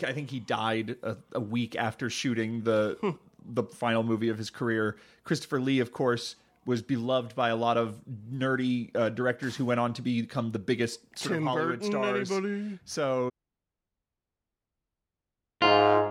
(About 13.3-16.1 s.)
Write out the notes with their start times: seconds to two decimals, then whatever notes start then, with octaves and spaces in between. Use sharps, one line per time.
15.62 G#2 F4